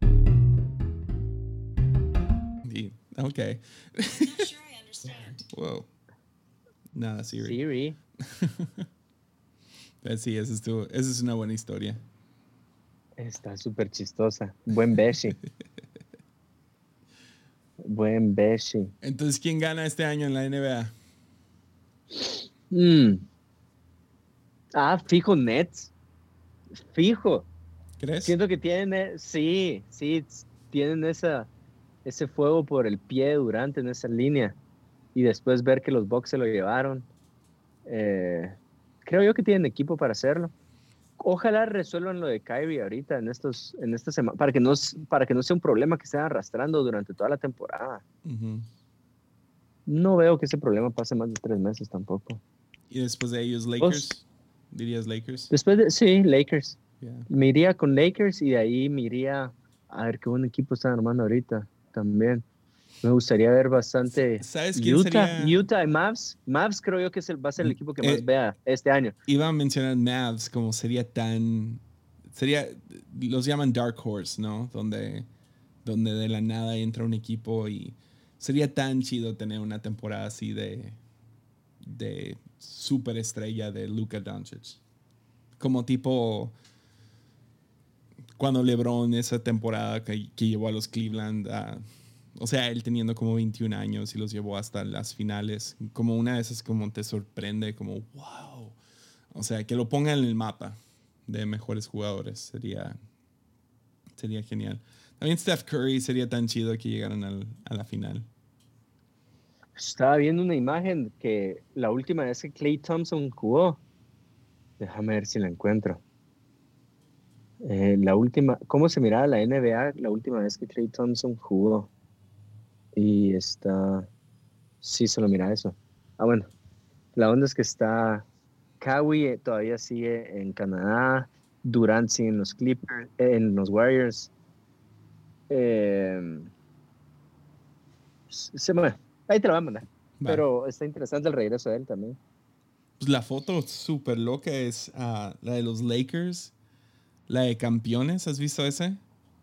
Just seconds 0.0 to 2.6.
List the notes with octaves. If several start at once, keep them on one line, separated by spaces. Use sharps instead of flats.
D1
B1
C3
E2
A1
C3
D#2
F3
A#3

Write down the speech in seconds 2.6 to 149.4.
Y, ok. wow. Nada, Siri. Siri. Pues sí, esa es, esa es una buena historia. Está súper chistosa. Buen Beshi. Buen Beshi. Entonces, ¿quién gana este año en la NBA? Mm. Ah, fijo Nets fijo. ¿Crees? Siento que tienen, eh, sí, sí, tienen esa, ese fuego por el pie durante en esa línea. Y después ver que los Bucks se lo llevaron. Eh, creo yo que tienen equipo para hacerlo. Ojalá resuelvan lo de Kyrie ahorita en estos, en esta semana, para que no, para que no sea un problema que estén arrastrando durante toda la temporada. No veo que ese problema pase más de tres meses tampoco. Y después de ellos, Lakers dirías Lakers. Después de, sí, Lakers. Me iría con Lakers y de ahí me iría a ver qué buen equipo están armando ahorita también. Me gustaría ver bastante ¿Sabes Utah, Utah y Mavs. Mavs creo yo que es el, va a ser el equipo que más eh, vea este año. Iba a mencionar Mavs como sería tan... Sería, los llaman Dark Horse, ¿no? Donde, donde de la nada entra un equipo y sería tan chido tener una temporada así de, de superestrella de Luka Doncic. Como tipo cuando LeBron esa temporada que, llevó a los Cleveland, o sea, él teniendo como 21 años y los llevó hasta las finales, como una de esas como te sorprende, como wow. O sea, que lo ponga en el mapa de mejores jugadores sería, sería genial. También Steph Curry sería tan chido que llegaran a la final. Estaba viendo una imagen que la última vez que Clay Thompson jugó, déjame ver si la encuentro. Eh, la última, ¿cómo se miraba la NBA la última vez que Clay Thompson jugó? Y está, sí, solo mira eso. Ah, bueno, la onda es que está Kawhi eh, todavía sigue en Canadá, Durant sigue en los Clippers, en los Warriors. Eh, se me Ahí te lo voy a mandar. Pero está interesante el regreso de él también. Pues la foto súper loca es ah, la de los Lakers, la de campeones, ¿has visto ese?